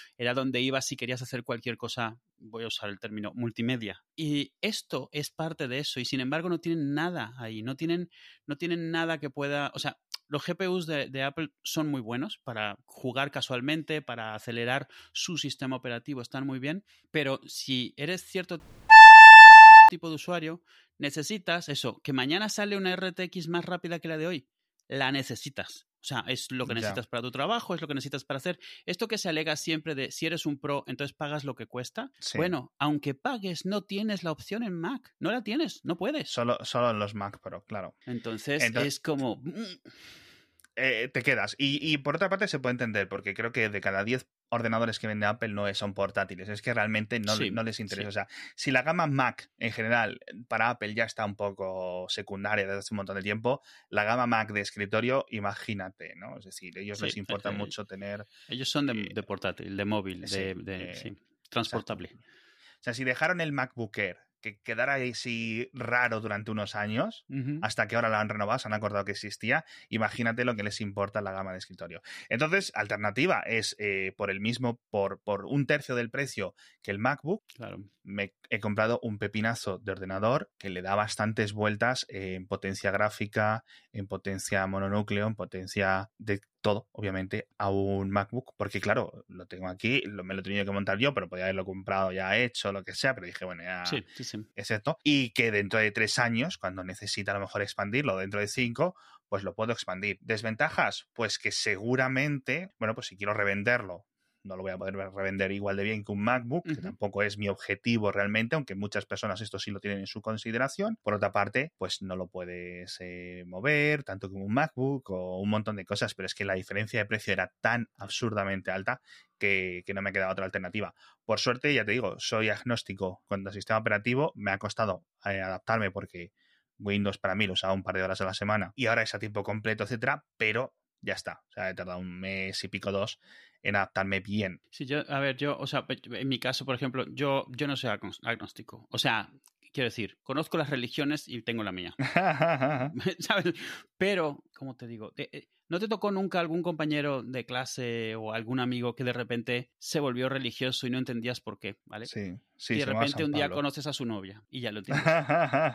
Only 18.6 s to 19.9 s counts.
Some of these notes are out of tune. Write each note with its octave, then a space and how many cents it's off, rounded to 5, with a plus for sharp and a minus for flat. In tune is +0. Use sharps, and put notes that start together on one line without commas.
A5 +5